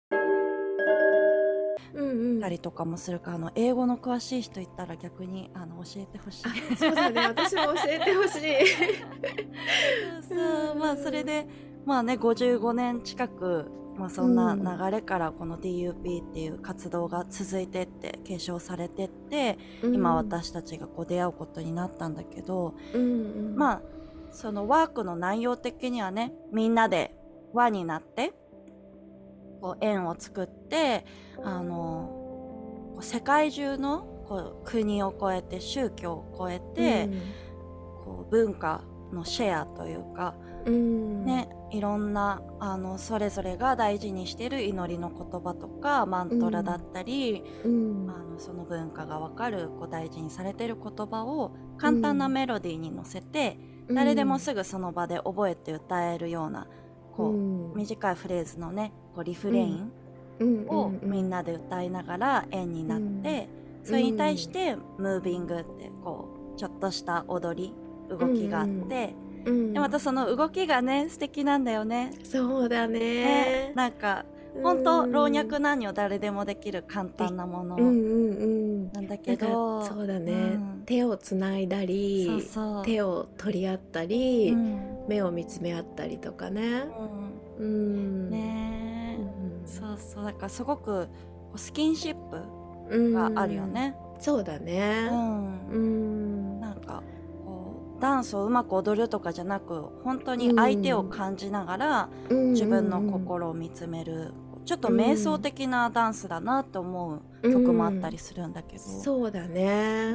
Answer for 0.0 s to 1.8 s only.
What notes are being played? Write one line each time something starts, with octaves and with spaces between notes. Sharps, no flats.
D#4 G4 A#4 D5
D5
D#4 G4 C5 D#5
D5
D#5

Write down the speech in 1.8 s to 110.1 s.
うんうん。たりとかもするから、あの英語の詳しい人いたら逆にあの教えてほしい。あそうだね。私も教えてほしい。そうそう。まあそれで まあね55年近く、まあ、そんな流れからこの DUP っていう活動が続いてって継承されてって、今私たちがこう出会うことになったんだけど、うんうんまあ そのワークの内容的にはねみんなで輪になってこう円を作ってあの世界中のこう国を超えて宗教を超えて、こう文化のシェアというか、うんね、いろんなあのそれぞれが大事にしている祈りの言葉とかマントラだったり、うん。あのその文化がわかるこう大事にされている言葉を簡単なメロディーに乗せて、誰でもすぐその場で覚えて歌えるようなこう、うん。短いフレーズのねこうリフレインをみんなで歌いながら円になって、それに対してムービングってこうちょっとした踊り動きがあって、うん。でまたその動きがね素敵なんだよね。そうだね。ねなんか本当老若男女誰でもできる簡単なもの。うんうんうん。なんだなんけど、かそうだね、うん。手をつないだり手を取り合ったり、うん。目を見つめ合ったりとかね。うん。うん、ね。え、うん。そうそう。だからすごくスキンシップうん。があるよ。ね。そうだうね。ん。うん。なんかダンスをうまく踊るとかじゃなく本当に相手を感じながら自分の心を見つめる。ちょっと瞑想的なダンスだなと思う曲もあったりするんだけど。そうだね。